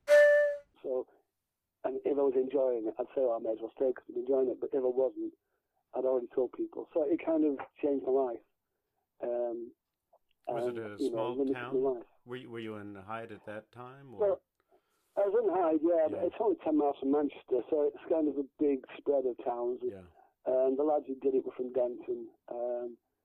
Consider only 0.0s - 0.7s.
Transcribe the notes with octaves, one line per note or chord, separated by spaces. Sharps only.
D5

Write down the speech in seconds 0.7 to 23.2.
So, and if I was enjoying it, I'd say, oh, I may as well stay because I'm enjoying it. But if I wasn't, I'd already told people. So it kind of changed my life. Um, Was and, it a you know, small town? life. Were you, were you in Hyde at that time? Or? Well, I was in Hyde, yeah, but it's only 10 miles from Manchester, so it's kind of a big spread of towns. yeah. And the lads who did it were from Denton. Um,